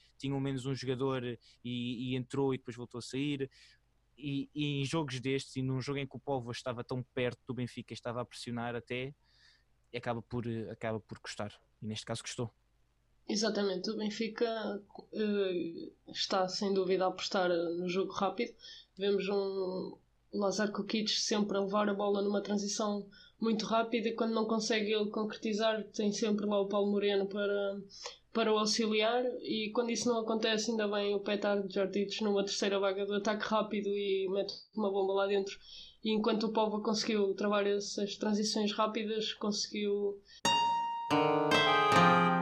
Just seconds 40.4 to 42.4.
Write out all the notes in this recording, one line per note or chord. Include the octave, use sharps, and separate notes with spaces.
A#5
D3 D#3
C5 E5
G#4 G5
C3 F3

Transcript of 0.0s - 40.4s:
tinham menos um jogador e, e entrou e depois voltou a sair. E, e, em jogos destes e num jogo em que o Povo estava tão perto do Benfica, estava a pressionar até, acaba por, acaba por custar. E neste caso custou. Exatamente, o Benfica uh, está sem dúvida a apostar no jogo rápido. Vemos um Lazar Kukic sempre a levar a bola numa transição muito rápida e quando não consegue ele concretizar, tem sempre lá o Paulo Moreno para, para o auxiliar. E quando isso não acontece, ainda bem o Petar Jordic numa terceira vaga do ataque rápido e mete uma bomba lá dentro. E enquanto o Paulo conseguiu travar essas transições rápidas, conseguiu